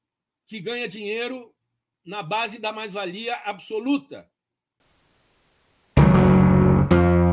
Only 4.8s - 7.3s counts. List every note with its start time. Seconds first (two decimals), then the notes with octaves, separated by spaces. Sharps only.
5.97 C#2 D#3 F#3
6.14 F#1 D2 F#3
6.91 F2 F3